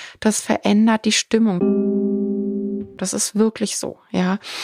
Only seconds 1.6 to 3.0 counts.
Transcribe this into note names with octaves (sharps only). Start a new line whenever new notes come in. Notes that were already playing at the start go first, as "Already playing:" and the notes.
G3 G#3 C4 G4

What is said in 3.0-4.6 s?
Das ist wirklich so, ja.